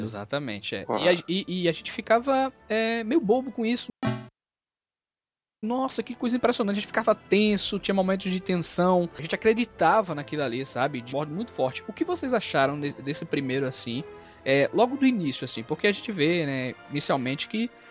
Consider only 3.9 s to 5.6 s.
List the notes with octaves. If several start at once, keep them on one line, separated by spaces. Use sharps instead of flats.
B2 A3 C4